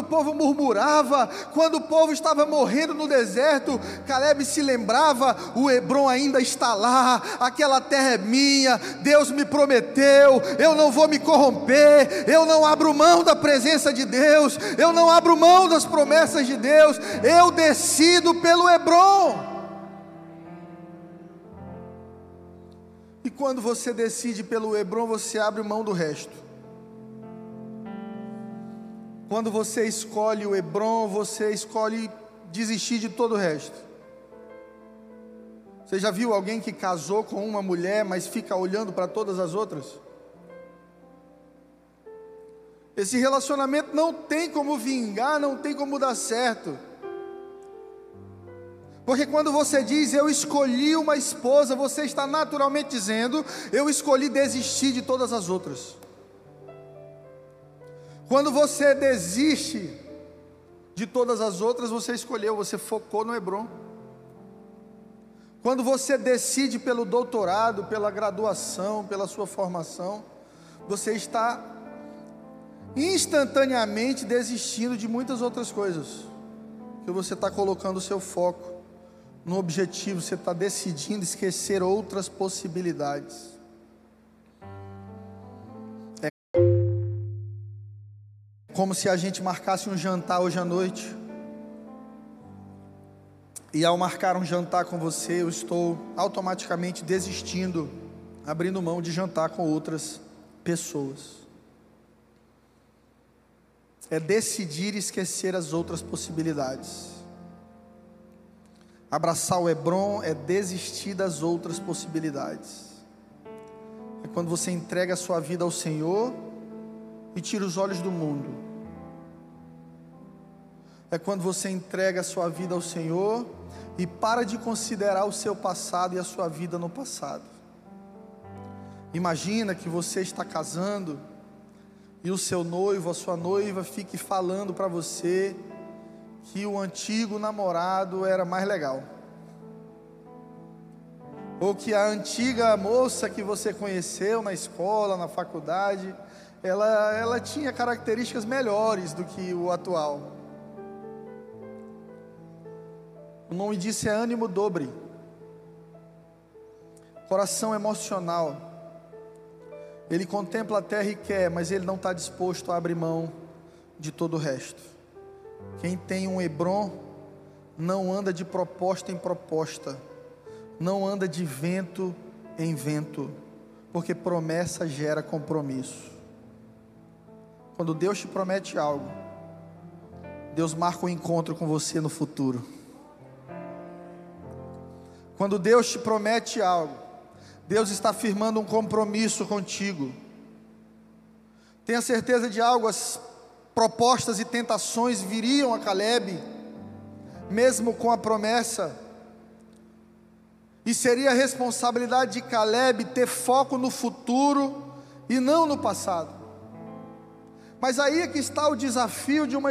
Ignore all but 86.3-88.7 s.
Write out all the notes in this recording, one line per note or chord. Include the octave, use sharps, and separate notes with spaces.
G#2 F4 C5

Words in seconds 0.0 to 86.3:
o povo murmurava, quando o povo estava morrendo no deserto, Caleb se lembrava: o Hebron ainda está lá, aquela terra é minha, Deus me prometeu, eu não vou me corromper, eu não abro mão da presença de Deus, eu não abro mão das promessas de Deus, eu decido pelo Hebron. E quando você decide pelo Hebron, você abre mão do resto. Quando você escolhe o Hebron, você escolhe desistir de todo o resto. Você já viu alguém que casou com uma mulher, mas fica olhando para todas as outras? Esse relacionamento não tem como vingar, não tem como dar certo. Porque quando você diz eu escolhi uma esposa, você está naturalmente dizendo eu escolhi desistir de todas as outras. Quando você desiste de todas as outras, você escolheu, você focou no Hebron. Quando você decide pelo doutorado, pela graduação, pela sua formação, você está instantaneamente desistindo de muitas outras coisas, que você está colocando o seu foco no objetivo, você está decidindo esquecer outras possibilidades. É